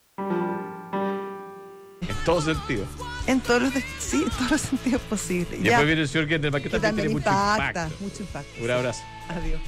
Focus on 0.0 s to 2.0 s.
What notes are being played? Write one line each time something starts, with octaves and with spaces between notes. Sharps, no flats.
G3
F3
G3
G3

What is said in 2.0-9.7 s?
en todo sentido. En todos los, de- sí, en todos los sentidos posibles. Y Ya, después viene el señor que que también, tiene mucho impacta, impacto. mucho impacto. Un abrazo. Adiós.